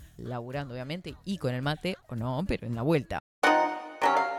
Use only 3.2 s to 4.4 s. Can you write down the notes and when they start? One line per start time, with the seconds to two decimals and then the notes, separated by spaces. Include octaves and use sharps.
3.43 F3 C4 D#4 F#5
4.02 C3 F#3 C#4
4.17 F5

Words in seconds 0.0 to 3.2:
laburando obviamente y con el mate o no, pero en la vuelta.